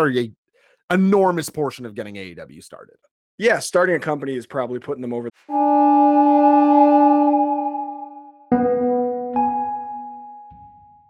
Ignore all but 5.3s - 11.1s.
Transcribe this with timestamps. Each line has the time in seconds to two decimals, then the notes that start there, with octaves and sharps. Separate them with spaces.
5.50 D4 G#5
8.52 B3
9.36 G#5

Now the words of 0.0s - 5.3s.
are a enormous portion of getting AEW started. Yeah, starting a company is probably putting them over